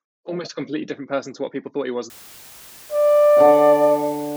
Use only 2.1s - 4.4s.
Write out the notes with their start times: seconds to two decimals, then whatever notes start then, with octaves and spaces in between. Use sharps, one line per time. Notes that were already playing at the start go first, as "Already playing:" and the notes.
2.92 D5
3.37 D3 C#5 F#5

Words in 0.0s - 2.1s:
almost a completely different person to what people thought he was.